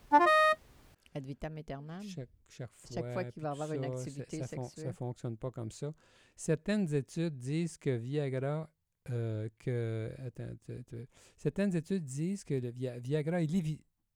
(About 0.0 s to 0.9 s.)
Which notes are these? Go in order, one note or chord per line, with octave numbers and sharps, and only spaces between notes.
D4
F4
D#5